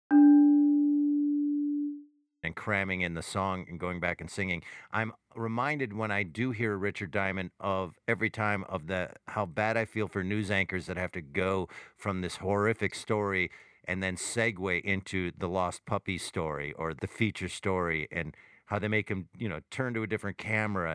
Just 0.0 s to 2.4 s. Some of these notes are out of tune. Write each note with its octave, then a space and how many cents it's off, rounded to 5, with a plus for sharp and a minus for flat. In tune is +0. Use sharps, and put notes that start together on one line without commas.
D4 -15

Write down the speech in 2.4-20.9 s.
and cramming in the song and going back and singing. I'm reminded when I do hear Richard Diamond of every time of the how bad I feel for news anchors that have to go from this horrific story and then segue into the lost puppy story or the feature story and how they make him, you know, turn to a different camera